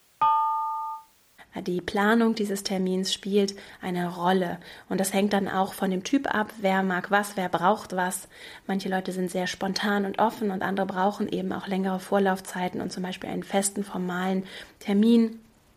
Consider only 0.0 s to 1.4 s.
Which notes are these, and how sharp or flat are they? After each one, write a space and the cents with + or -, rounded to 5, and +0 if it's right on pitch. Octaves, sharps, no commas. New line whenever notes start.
A5 +15 D#6 -45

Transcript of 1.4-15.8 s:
die Planung dieses Termins spielt eine Rolle. Und das hängt dann auch von dem Typ ab, wer mag was, wer braucht was. Manche Leute sind sehr spontan und offen und andere brauchen eben auch längere Vorlaufzeiten und zum Beispiel einen festen, formalen Termin